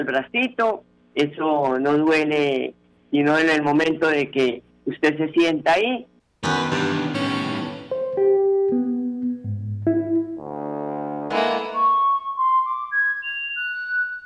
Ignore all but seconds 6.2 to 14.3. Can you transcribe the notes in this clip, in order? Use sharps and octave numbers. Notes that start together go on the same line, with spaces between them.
F#2 D#3 B3 B4
G2 E3 D4
A2 G3 C#4
C5
G4
B3
G#2
E4
D2
G#3 A#3 B3 E4 A4
C#6
C6
D6
G#6
F7
F#6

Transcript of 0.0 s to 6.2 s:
el bracito, eso no duele, sino en el momento de que usted se sienta ahí